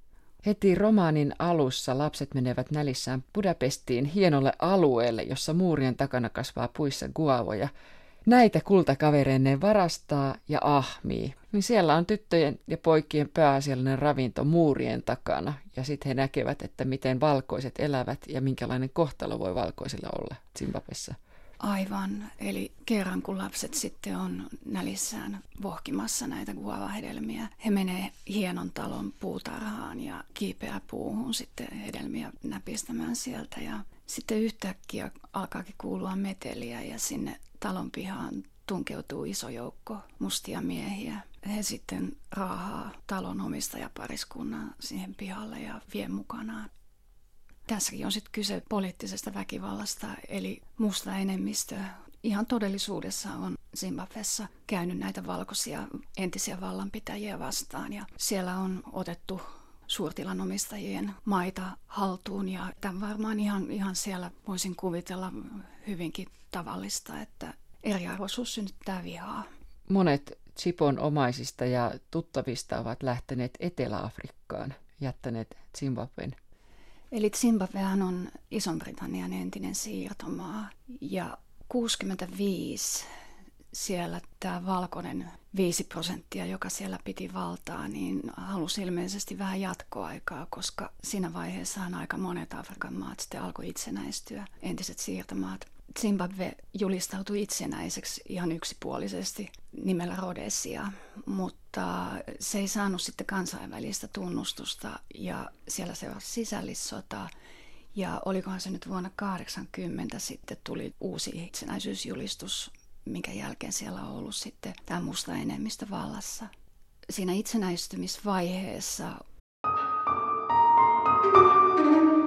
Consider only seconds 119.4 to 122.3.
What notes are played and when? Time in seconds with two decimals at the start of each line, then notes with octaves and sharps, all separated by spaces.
119.64 D#6
120.07 D6
120.50 A#5
120.78 C6
121.06 D#6
121.23 G4
121.34 F#4 D6
121.77 D#4
121.84 D4
121.91 D#4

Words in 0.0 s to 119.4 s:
Heti romaanin alussa lapset menevät nälissään Budapestiin hienolle alueelle, jossa muurien takana kasvaa puissa guavoja. Näitä kultakavereineen varastaa ja ahmii. Niin siellä on tyttöjen ja poikien pääasiallinen ravinto muurien takana. Ja sitten he näkevät, että miten valkoiset elävät ja minkälainen kohtalo voi valkoisilla olla Zimbabwessa. Aivan. Eli kerran kun lapset sitten on nälissään vohkimassa näitä guava-hedelmiä, he menee hienon talon puutarhaan ja kiipeää puuhun sitten hedelmiä näpistämään sieltä. Ja sitten yhtäkkiä alkaakin kuulua meteliä ja sinne talon pihaan tunkeutuu iso joukko mustia miehiä. He sitten raahaa talon omistajapariskunnan siihen pihalle ja vie mukanaan. Tässäkin on sitten kyse poliittisesta väkivallasta, eli musta enemmistö ihan todellisuudessa on Zimbabwessa käynyt näitä valkoisia entisiä vallanpitäjiä vastaan ja siellä on otettu suurtilanomistajien maita haltuun ja tämä varmaan ihan, ihan siellä voisin kuvitella hyvinkin tavallista, että eriarvoisuus synnyttää vihaa. Monet Chipon omaisista ja tuttavista ovat lähteneet Etelä-Afrikkaan, jättäneet Zimbabwen Eli Zimbabwehan on Ison-Britannian entinen siirtomaa ja 65 siellä tämä valkoinen 5 prosenttia, joka siellä piti valtaa, niin halusi ilmeisesti vähän jatkoaikaa, koska siinä vaiheessa aika monet Afrikan maat sitten alkoi itsenäistyä, entiset siirtomaat. Zimbabwe julistautui itsenäiseksi ihan yksipuolisesti nimellä Rhodesia, mutta se ei saanut sitten kansainvälistä tunnustusta ja siellä seurasi sisällissota. Ja olikohan se nyt vuonna 80 sitten tuli uusi itsenäisyysjulistus, minkä jälkeen siellä on ollut sitten tämä musta enemmistö vallassa. Siinä itsenäistymisvaiheessa